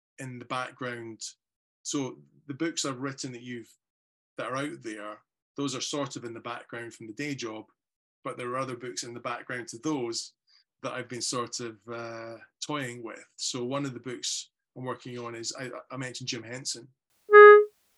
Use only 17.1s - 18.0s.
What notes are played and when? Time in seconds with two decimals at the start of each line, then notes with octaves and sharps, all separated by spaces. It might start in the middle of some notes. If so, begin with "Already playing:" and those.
17.31 G#4